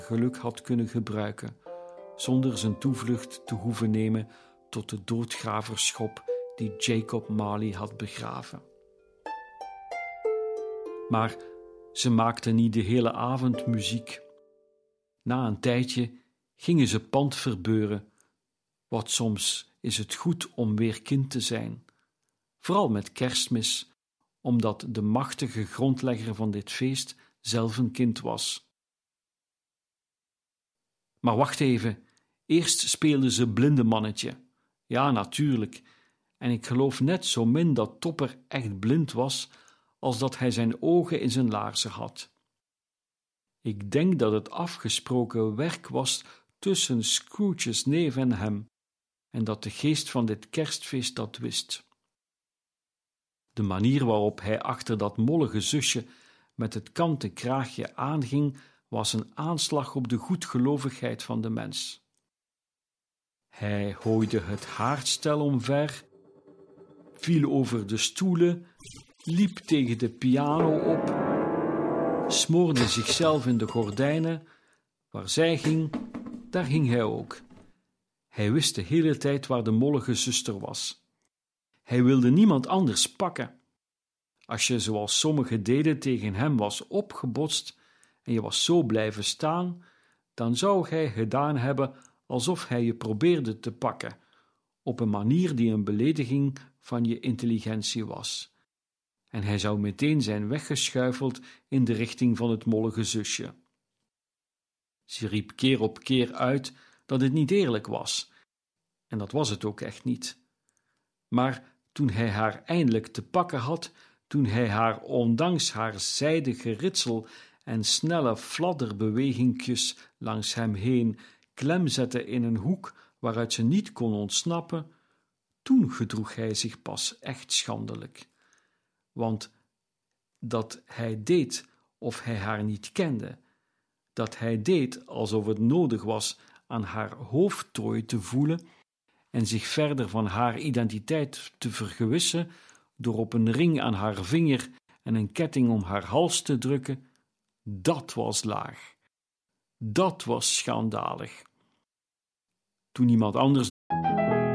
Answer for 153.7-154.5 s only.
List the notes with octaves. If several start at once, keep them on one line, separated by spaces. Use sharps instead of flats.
E2 G#5
G5
G#3
E5
B2 G#4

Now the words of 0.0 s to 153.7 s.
geluk had kunnen gebruiken, zonder zijn toevlucht te hoeven nemen tot de doodgraverschop die Jacob Marley had begraven. Maar ze maakten niet de hele avond muziek. Na een tijdje gingen ze pand verbeuren, wat soms is het goed om weer kind te zijn, vooral met kerstmis, omdat de machtige grondlegger van dit feest zelf een kind was. Maar wacht even, eerst speelden ze blinde mannetje. Ja, natuurlijk, en ik geloof net zo min dat Topper echt blind was, als dat hij zijn ogen in zijn laarzen had. Ik denk dat het afgesproken werk was tussen Scrooge's neef en hem, en dat de geest van dit kerstfeest dat wist. De manier waarop hij achter dat mollige zusje met het kanten kraagje aanging, was een aanslag op de goedgelovigheid van de mens. Hij hooide het haardstel omver, viel over de stoelen, liep tegen de piano op, smoorde zichzelf in de gordijnen. Waar zij ging, daar ging hij ook. Hij wist de hele tijd waar de mollige zuster was. Hij wilde niemand anders pakken. Als je, zoals sommigen deden, tegen hem was opgebotst en je was zo blijven staan, dan zou hij gedaan hebben alsof hij je probeerde te pakken, op een manier die een belediging van je intelligentie was. En hij zou meteen zijn weggeschuifeld in de richting van het mollige zusje. Ze riep keer op keer uit dat het niet eerlijk was, en dat was het ook echt niet. Maar toen hij haar eindelijk te pakken had, toen hij haar ondanks haar zijde geritsel en snelle fladderbewegingjes langs hem heen klem zette in een hoek waaruit ze niet kon ontsnappen, toen gedroeg hij zich pas echt schandelijk. Want dat hij deed of hij haar niet kende, dat hij deed alsof het nodig was aan haar hoofdtooi te voelen en zich verder van haar identiteit te vergewissen door op een ring aan haar vinger en een ketting om haar hals te drukken, dat was laag. Dat was schandalig. Toen iemand anders